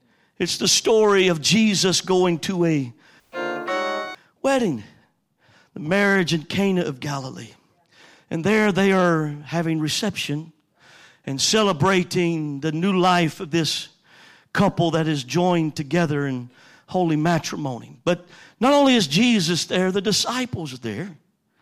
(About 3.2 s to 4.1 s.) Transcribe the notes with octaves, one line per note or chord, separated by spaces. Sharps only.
D3 D#3 A#3 F4 C5
G3 G#3 D#4 C#5 F#5 C#6 E6 A#6